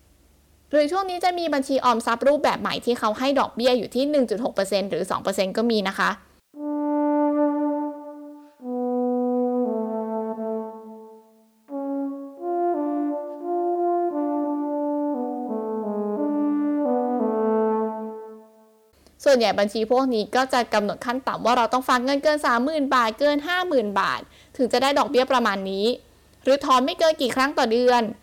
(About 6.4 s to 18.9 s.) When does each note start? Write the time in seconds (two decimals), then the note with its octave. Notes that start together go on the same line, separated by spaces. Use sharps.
6.56 D4
8.63 B3
9.65 A3
10.34 A3
11.71 C#4
12.40 F4
12.74 D4
13.42 F4
13.76 F4
14.11 D4
14.46 D4
15.15 B3
15.49 A3
15.83 G#3
16.17 D4
16.86 B3
17.20 A3